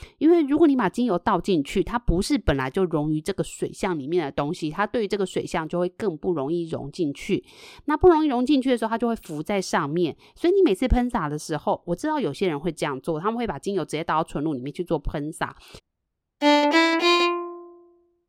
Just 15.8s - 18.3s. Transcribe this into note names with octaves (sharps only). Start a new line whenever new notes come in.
D4
E4
F4